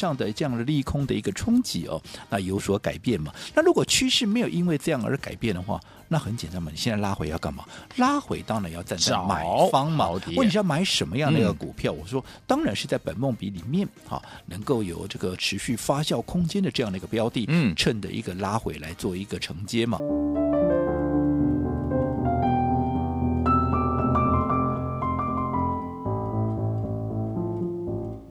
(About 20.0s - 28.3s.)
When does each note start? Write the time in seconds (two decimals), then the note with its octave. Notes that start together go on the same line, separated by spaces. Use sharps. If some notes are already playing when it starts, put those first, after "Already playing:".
Already playing: D3 D5
20.09 D2
20.35 D3 E5
20.53 D5
20.62 F3
20.70 C5
20.87 D2
21.13 D3
21.39 E1
21.64 D2
21.91 C3 C5
22.17 E1
22.25 F5
22.42 E2 G5
22.68 C3
22.95 E2
23.21 E1
23.46 C3 E6
23.72 E1 D6
23.98 F1 E6
24.15 D6
24.24 F2
24.33 C6
24.50 F1 D6
24.76 F1
25.01 F1 C6
25.19 D6
25.27 F1
25.37 C6
25.53 F2 B5
25.79 F2
26.05 A1
26.32 A2
26.57 A1
26.83 A1
27.10 A2
27.36 F3
27.61 F3
27.87 A1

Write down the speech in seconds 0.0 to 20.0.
上的这样的利空的一个冲击哦，那有所改变嘛？那如果趋势没有因为这样而改变的话，那很简单嘛。你现在拉回要干嘛？拉回当然要站在买方嘛。问你要买什么样的一个股票？嗯、我说当然是在本梦比里面哈，能够有这个持续发酵空间的这样的一个标的，嗯，趁的一个拉回来做一个承接嘛。